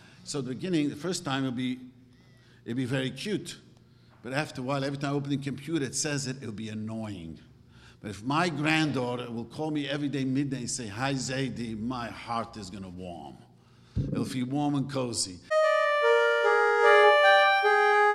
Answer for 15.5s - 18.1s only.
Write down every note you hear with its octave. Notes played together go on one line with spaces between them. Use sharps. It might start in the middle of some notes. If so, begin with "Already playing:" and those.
Already playing: D#5
D5
A#4
G#4
D5
G5
G#4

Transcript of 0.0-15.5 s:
So the beginning, the first time it'll be, it'll be very cute. But after a while, every time I open the computer, it says it, it'll be annoying. But if my granddaughter will call me every day midday and say, Hi Zaidi, my heart is going to warm. It'll feel warm and cozy.